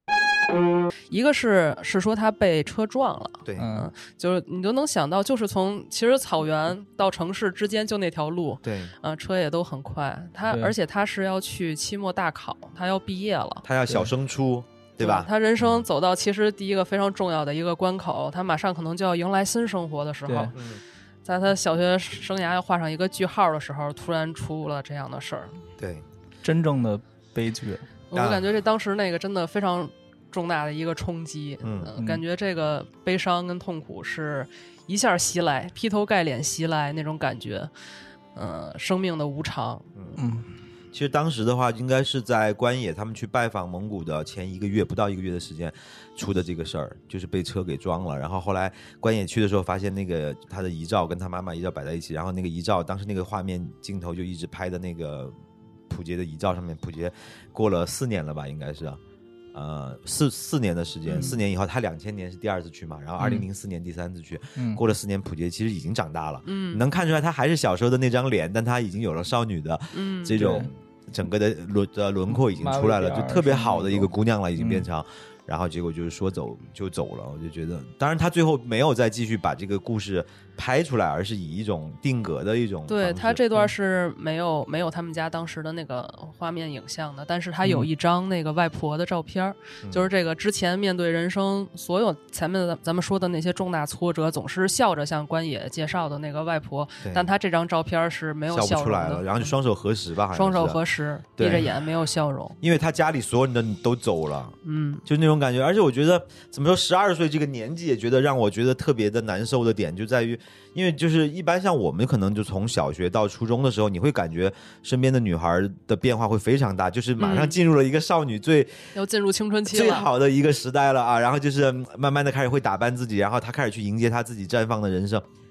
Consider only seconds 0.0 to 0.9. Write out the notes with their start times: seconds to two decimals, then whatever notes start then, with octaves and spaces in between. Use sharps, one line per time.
0.10 G#5
0.53 F3